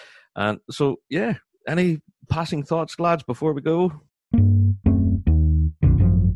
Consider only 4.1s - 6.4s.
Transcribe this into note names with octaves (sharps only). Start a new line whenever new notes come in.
G2 A#3
D#1 F#2 A3 C4
D#2
A#1 F2 A#2 D3
G#1 F#2 F3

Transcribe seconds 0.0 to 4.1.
And so, yeah, any passing thoughts, lads, before we go?